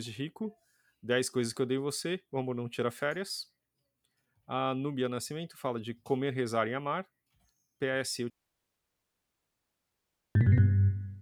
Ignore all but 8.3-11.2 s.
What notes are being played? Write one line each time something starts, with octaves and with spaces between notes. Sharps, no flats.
G#2
A#2
G2
B2
G2